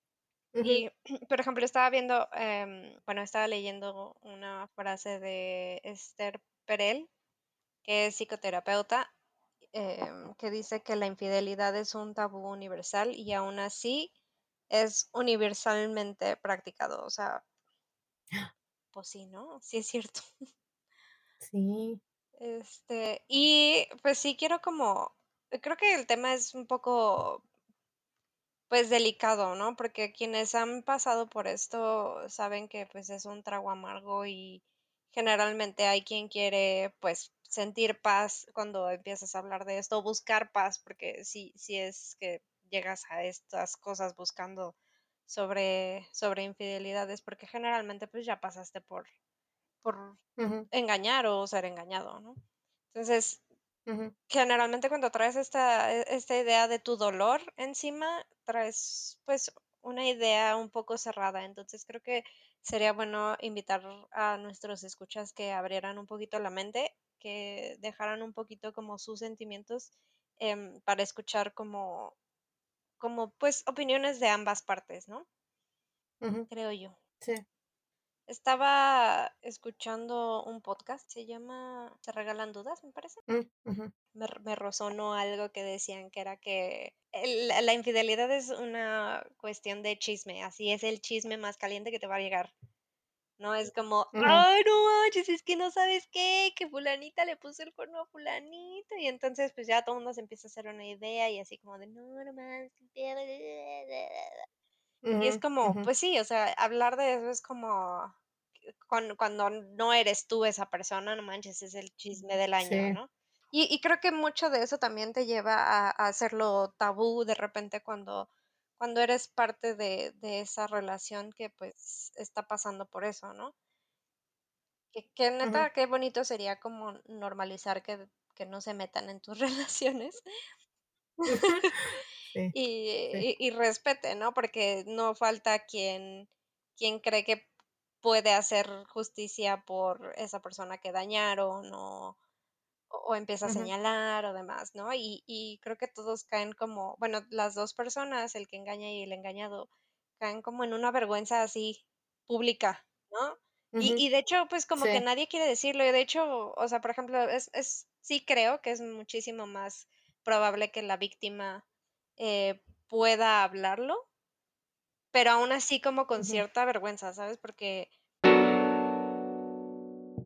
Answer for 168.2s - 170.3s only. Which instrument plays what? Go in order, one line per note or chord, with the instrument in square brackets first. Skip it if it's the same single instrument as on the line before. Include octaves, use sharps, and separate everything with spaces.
[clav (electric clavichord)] F#3 B3 D4 F#4 A4 A#4